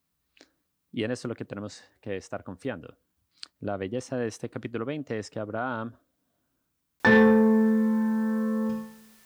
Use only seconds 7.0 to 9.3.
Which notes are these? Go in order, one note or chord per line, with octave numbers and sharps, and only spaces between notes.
A3 C5 A6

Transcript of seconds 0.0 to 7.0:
Y en eso es lo que tenemos que estar confiando. La belleza de este capítulo 20 es que Abraham